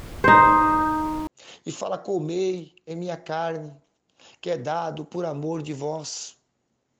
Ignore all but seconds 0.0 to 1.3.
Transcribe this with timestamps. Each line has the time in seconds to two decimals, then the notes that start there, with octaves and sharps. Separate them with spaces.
0.24 D#4 C5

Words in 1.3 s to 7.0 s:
e fala: Comei em minha carne, que é dado por amor de vós.